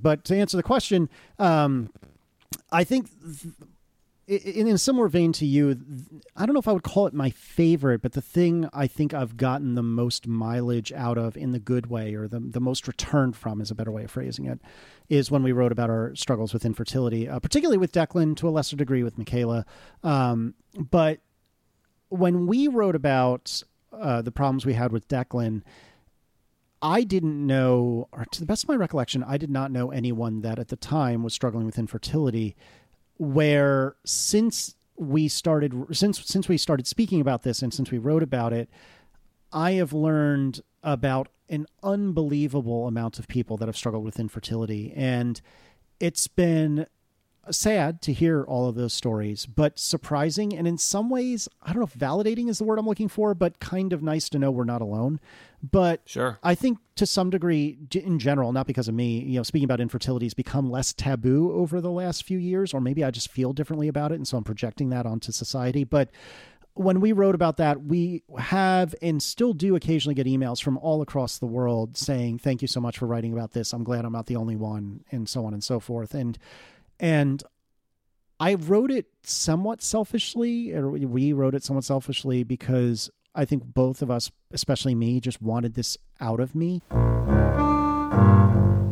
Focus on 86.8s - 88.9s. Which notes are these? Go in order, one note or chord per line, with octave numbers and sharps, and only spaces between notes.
A#1
C#2 G#2
D4
G2 A#2
G1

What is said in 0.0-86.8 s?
But to answer the question um i think th- in, in a similar vein to you i don't know if i would call it my favorite but the thing i think i've gotten the most mileage out of in the good way or the, the most return from is a better way of phrasing it is when we wrote about our struggles with infertility uh, particularly with declan to a lesser degree with michaela. Um, but when we wrote about uh, the problems we had with declan I didn't know, or to the best of my recollection, I did not know anyone that at the time was struggling with infertility. Where since we started, since since we started speaking about this, and since we wrote about it, I have learned about an unbelievable amount of people that have struggled with infertility, and it's been sad to hear all of those stories, but surprising and in some ways, I don't know if validating is the word I'm looking for, but kind of nice to know we're not alone. But sure, I think to some degree, in general, not because of me, you know, speaking about infertility has become less taboo over the last few years, or maybe I just feel differently about it, and so I'm projecting that onto society. But when we wrote about that, we have and still do occasionally get emails from all across the world saying, "Thank you so much for writing about this. I'm glad I'm not the only one," and so on and so forth. And and I wrote it somewhat selfishly, or we wrote it somewhat selfishly because I think both of us, especially me, just wanted this out of me.